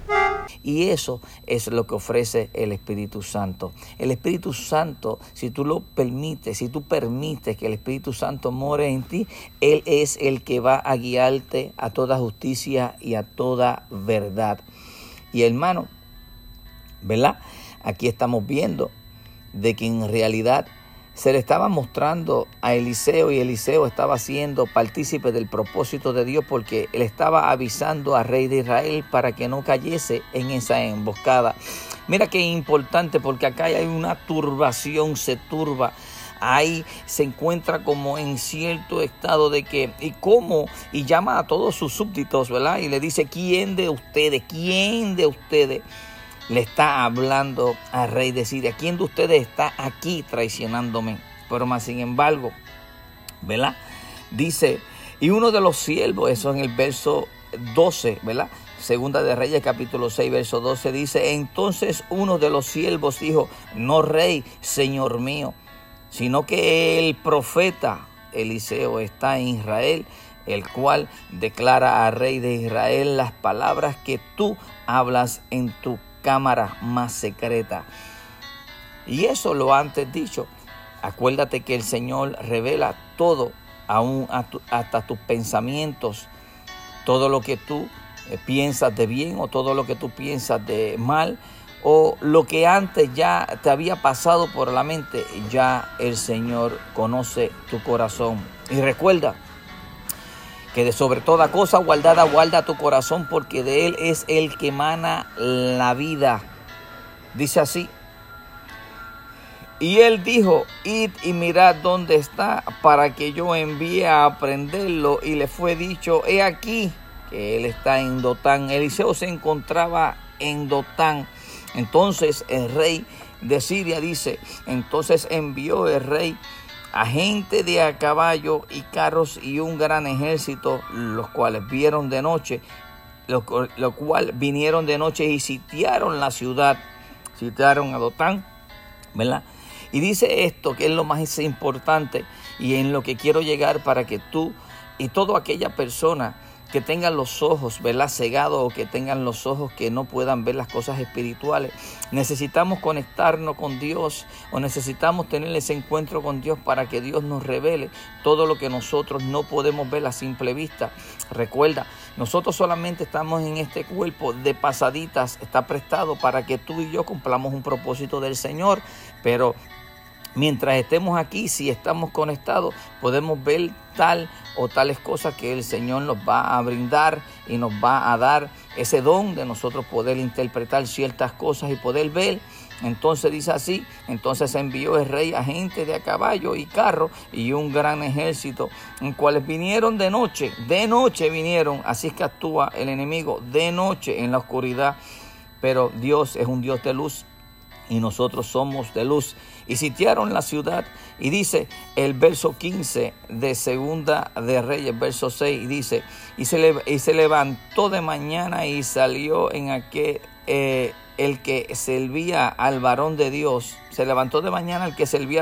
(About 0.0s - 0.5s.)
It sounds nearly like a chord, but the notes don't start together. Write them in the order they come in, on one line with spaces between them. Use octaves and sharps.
G#4 F5 G4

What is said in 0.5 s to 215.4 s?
Y eso es lo que ofrece el Espíritu Santo. El Espíritu Santo, si tú lo permites, si tú permites que el Espíritu Santo more en ti, Él es el que va a guiarte a toda justicia y a toda verdad. Y hermano, ¿verdad? Aquí estamos viendo de que en realidad se le estaba mostrando a Eliseo y Eliseo estaba siendo partícipe del propósito de Dios porque él estaba avisando al rey de Israel para que no cayese en esa emboscada. Mira qué importante porque acá hay una turbación, se turba. Ahí se encuentra como en cierto estado de que, ¿y cómo? Y llama a todos sus súbditos, ¿verdad? Y le dice, ¿quién de ustedes? ¿Quién de ustedes? Le está hablando al rey de Siria. ¿Quién de ustedes está aquí traicionándome? Pero más sin embargo, ¿verdad? Dice, y uno de los siervos, eso en el verso 12, ¿verdad? Segunda de Reyes capítulo 6, verso 12 dice, entonces uno de los siervos dijo, no rey, señor mío, sino que el profeta Eliseo está en Israel, el cual declara al rey de Israel las palabras que tú hablas en tu cámara más secreta. Y eso lo antes dicho. Acuérdate que el Señor revela todo, aún hasta tus pensamientos, todo lo que tú eh, piensas de bien o todo lo que tú piensas de mal o lo que antes ya te había pasado por la mente, ya el Señor conoce tu corazón. Y recuerda, que de sobre toda cosa guardada guarda tu corazón porque de él es el que emana la vida. Dice así. Y él dijo, id y mirad dónde está para que yo envíe a aprenderlo. Y le fue dicho, he aquí que él está en Dotán. Eliseo se encontraba en Dotán. Entonces el rey de Siria dice, entonces envió el rey a gente de a caballo y carros y un gran ejército, los cuales vieron de noche, lo, cual vinieron de noche y sitiaron la ciudad, sitiaron a Dotán, ¿verdad? Y dice esto, que es lo más importante y en lo que quiero llegar para que tú y toda aquella persona que tengan los ojos, verla Cegados o que tengan los ojos que no puedan ver las cosas espirituales. Necesitamos conectarnos con Dios o necesitamos tener ese encuentro con Dios para que Dios nos revele todo lo que nosotros no podemos ver a simple vista. Recuerda, nosotros solamente estamos en este cuerpo de pasaditas, está prestado para que tú y yo cumplamos un propósito del Señor, pero mientras estemos aquí, si estamos conectados, podemos ver tal o tales cosas que el Señor nos va a brindar y nos va a dar ese don de nosotros poder interpretar ciertas cosas y poder ver. Entonces dice así, entonces envió el rey a gente de a caballo y carro y un gran ejército, en cuales vinieron de noche, de noche vinieron, así es que actúa el enemigo, de noche en la oscuridad, pero Dios es un Dios de luz y nosotros somos de luz. Y sitiaron la ciudad y dice el verso 15 de Segunda de Reyes, verso 6, dice, y se, y se levantó de mañana y salió en aquel... Eh, el que servía al varón de Dios, se levantó de mañana el que servía